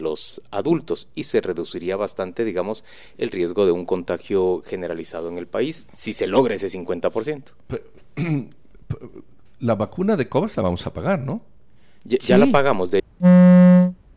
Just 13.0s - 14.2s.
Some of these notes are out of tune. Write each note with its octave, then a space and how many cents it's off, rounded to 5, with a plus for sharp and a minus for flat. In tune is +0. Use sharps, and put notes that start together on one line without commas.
F#3 -45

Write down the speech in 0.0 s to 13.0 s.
los adultos y se reduciría bastante, digamos, el riesgo de un contagio generalizado en el país si se logra ese 50%. La vacuna de COVID la vamos a pagar, ¿no? Ya, la pagamos, de